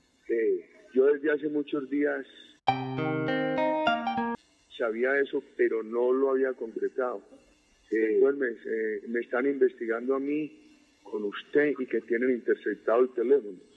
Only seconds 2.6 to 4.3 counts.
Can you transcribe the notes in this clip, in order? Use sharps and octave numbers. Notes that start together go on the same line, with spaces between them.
C3 G5
D#3
C4
D#4
A#3 F5
G5
A#3